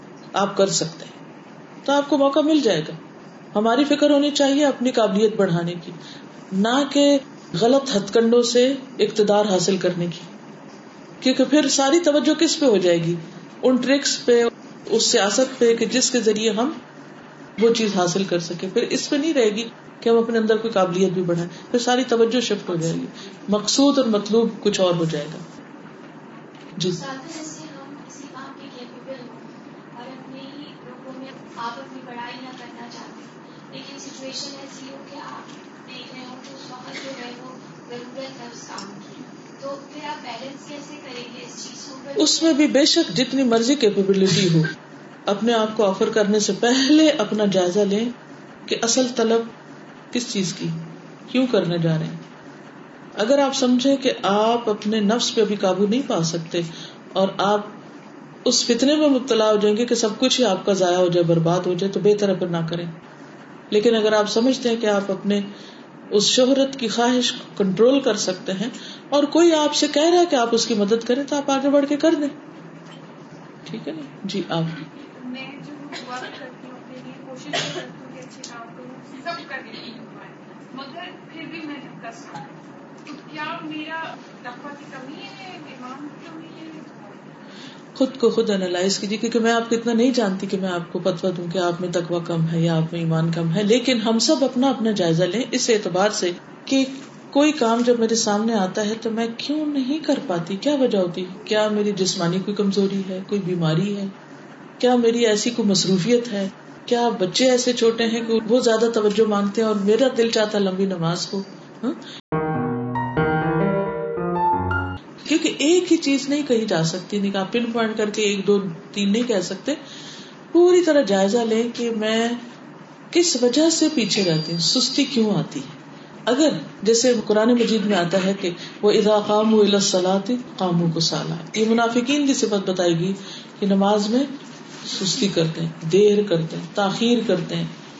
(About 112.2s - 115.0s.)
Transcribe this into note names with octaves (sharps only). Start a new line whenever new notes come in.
D#3
B2
A#5
D#3
E3
G3
A#4
F3
A5
F#2
F6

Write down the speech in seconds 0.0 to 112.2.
آپ کر سکتے ہیں۔ تو آپ کو موقع مل جائے گا۔ ہماری فکر ہونی چاہیے اپنی قابلیت بڑھانے کی۔ نہ کہ غلط ہتھ کنڈوں سے اقتدار حاصل کرنے کی۔ کیونکہ پھر ساری توجہ کس پہ ہو جائے گی؟ ان ٹرکس پہ، اس سیاست پہ کہ جس کے ذریعے ہم وہ چیز حاصل کر سکے پھر اس پہ نہیں رہے گی کہ ہم اپنے اندر کوئی قابلیت بھی بڑھائیں۔ پھر ساری توجہ شفٹ ہو جائے گی۔ مقصود اور مطلوب کچھ اور ہو جائے گا۔ جی۔ آپ اپنی پڑھائی نہ کرنا چاہتے لیکن سچویشن ایسی ہو کہ آپ اس وقت جو ہے وہ ضرورت ہے اس کام کی تو پھر آپ بیلنس کیسے کریں گے اس چیز کو اس میں بھی بے شک جتنی مرضی کیپیبلٹی ہو، اپنے آپ کو آفر کرنے سے پہلے اپنا جائزہ لیں کہ اصل طلب کس چیز کی، کیوں کرنے جا رہے ہیں۔ اگر آپ سمجھے کہ آپ اپنے نفس پہ بھی قابو نہیں پا سکتے اور آپ اس فتنے میں مبتلا ہو جائیں گے کہ سب کچھ ہی آپ کا ضائع ہو جائے، برباد ہو جائے، تو بہتر ہے نہ کریں۔ لیکن اگر آپ سمجھتے ہیں کہ آپ اپنے اس شہرت کی خواہش کنٹرول کر سکتے ہیں اور کوئی آپ سے کہہ رہا ہے کہ آپ اس کی مدد کریں تو آپ آگے بڑھ کے کر دیں۔ ٹھیک ہے نا؟ جی آپ۔ میں جو کرتی ہوں اپنے لیے، کوشش کرتی ہوں کہ اچھے کام کروں، سب مگر پھر بھی میں کر سکوں تو کیا میرا دفعہ کی کمی ہے؟ کی کمی ہے؟ خود کو خود انالائز کیجیے، کیونکہ میں آپ کو اتنا نہیں جانتی کہ میں آپ کو پتوا دوں کہ آپ میں تقوا کم ہے یا آپ میں ایمان کم ہے، لیکن ہم سب اپنا اپنا جائزہ لیں اس اعتبار سے کہ کوئی کام جب میرے سامنے آتا ہے تو میں کیوں نہیں کر پاتی؟ کیا وجہ ہوتی؟ کیا میری جسمانی کوئی کمزوری ہے، کوئی بیماری ہے؟ کیا میری ایسی کوئی مصروفیت ہے؟ کیا بچے ایسے چھوٹے ہیں کہ وہ زیادہ توجہ مانگتے ہیں اور میرا دل چاہتا لمبی نماز کو ہاں؟